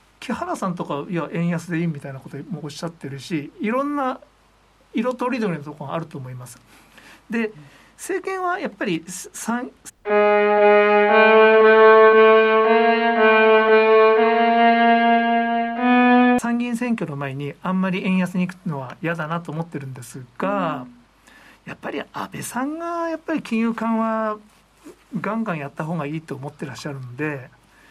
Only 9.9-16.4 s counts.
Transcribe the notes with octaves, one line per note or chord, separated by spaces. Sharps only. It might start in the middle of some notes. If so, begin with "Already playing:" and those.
G#3
G#3
A3
A3
A3
A#3
A3
A3
A#3
B3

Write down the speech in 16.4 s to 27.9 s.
議院選挙の前にあんまり円安に行くのは嫌だなと思ってるんですが、うん、やっぱり安倍さんがやっぱり金融緩和ガンガンやった方がいいと思ってらっしゃるんで